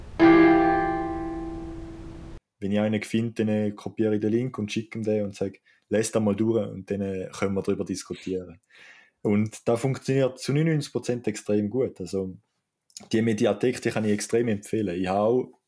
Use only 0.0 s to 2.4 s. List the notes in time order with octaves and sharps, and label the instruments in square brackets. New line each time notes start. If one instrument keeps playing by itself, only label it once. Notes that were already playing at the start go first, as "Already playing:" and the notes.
[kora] E3 F4 G4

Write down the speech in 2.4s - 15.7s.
Wenn ich einen finde, dann kopiere ich den Link und schicke ihm den und sage, lese den mal durch und dann äh, können wir darüber diskutieren. Und da funktioniert zu 99% extrem gut. Also, die Mediathek, die kann ich extrem empfehlen. Ich habe auch